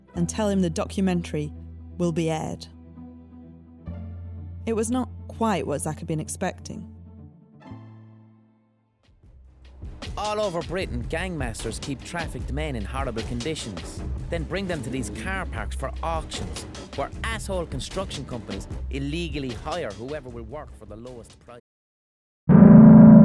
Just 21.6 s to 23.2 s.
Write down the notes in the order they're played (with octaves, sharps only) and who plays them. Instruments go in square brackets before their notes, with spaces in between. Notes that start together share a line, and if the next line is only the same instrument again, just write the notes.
[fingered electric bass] E3 G3 A3